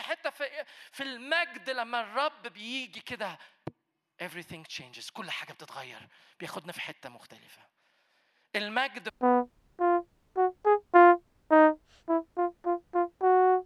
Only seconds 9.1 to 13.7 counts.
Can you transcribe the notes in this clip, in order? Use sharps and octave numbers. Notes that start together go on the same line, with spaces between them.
B3
F4
F#4
G#4
F4
D#4
E4
F4
F4
F4
F#4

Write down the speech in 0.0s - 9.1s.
حتة في المجد لما الرب بيجي كده everything changes كل حاجة بتتغير. بياخدنا في حتة مختلفة. المجد